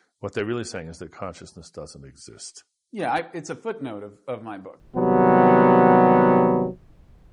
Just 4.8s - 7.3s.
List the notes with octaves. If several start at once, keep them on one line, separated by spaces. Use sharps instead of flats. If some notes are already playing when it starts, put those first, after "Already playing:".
C3 D#3 F#3 G3 B3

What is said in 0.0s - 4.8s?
what they're really saying is that consciousness doesn't exist. Yeah, I, it's a footnote of, of my book.